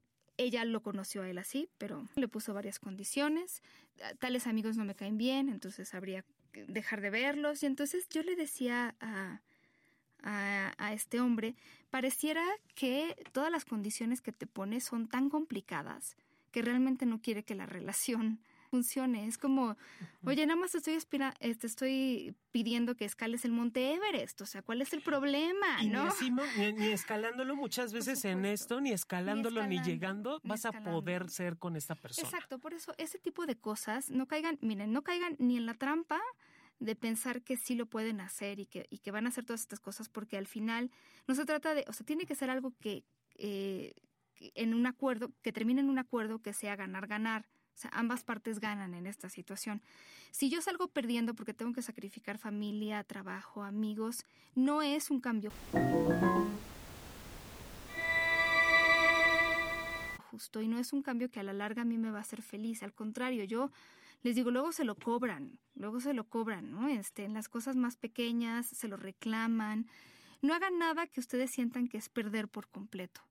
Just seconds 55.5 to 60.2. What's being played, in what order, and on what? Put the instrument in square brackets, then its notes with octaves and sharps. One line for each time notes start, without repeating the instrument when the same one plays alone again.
[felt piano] B1 C3 F5 A#6
E3 A3 D4 B4
A#1 G#6
F#3 A4 B5 C6 G#6
G#3
[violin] E4 D6 [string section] B6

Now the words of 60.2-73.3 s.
justo y no es un cambio que a la larga a mí me va a hacer feliz. Al contrario, yo les digo, luego se lo cobran, luego se lo cobran, ¿no? Este, en las cosas más pequeñas se lo reclaman. No hagan nada que ustedes sientan que es perder por completo.